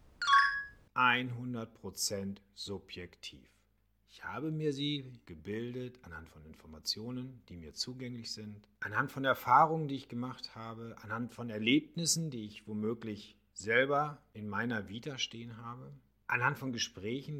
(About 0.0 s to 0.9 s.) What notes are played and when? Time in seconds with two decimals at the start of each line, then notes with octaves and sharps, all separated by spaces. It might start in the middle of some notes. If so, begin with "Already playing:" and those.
0.22 F6
0.27 C#6
0.33 G6
0.38 G#6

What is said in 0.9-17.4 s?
100% subjektiv. Ich habe mir sie gebildet anhand von Informationen, die mir zugänglich sind, anhand von Erfahrungen, die ich gemacht habe, anhand von Erlebnissen, die ich womöglich selber in meiner Vita stehen habe, anhand von Gesprächen